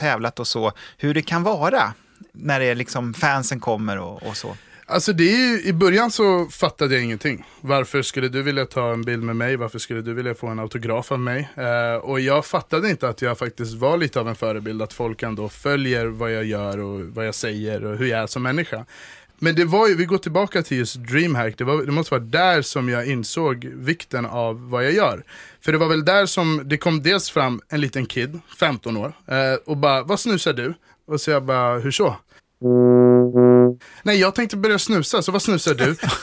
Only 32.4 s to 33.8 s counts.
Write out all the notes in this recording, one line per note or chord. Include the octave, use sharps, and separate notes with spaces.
B2
B2